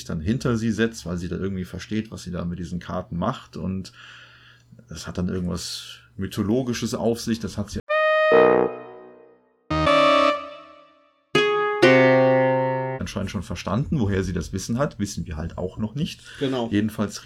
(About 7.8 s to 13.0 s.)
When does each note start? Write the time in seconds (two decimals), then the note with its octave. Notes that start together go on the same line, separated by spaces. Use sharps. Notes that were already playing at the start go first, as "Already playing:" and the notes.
7.90 D#5
8.32 B1 A#4
9.71 D#2 D#4
9.87 C#4 D#4 D5 E5
11.35 G#4 C#6
11.82 C3 F#4 G4 C6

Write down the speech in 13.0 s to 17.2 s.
anscheinend schon verstanden. Woher sie das Wissen hat, wissen wir halt auch noch nicht. Genau. Jedenfalls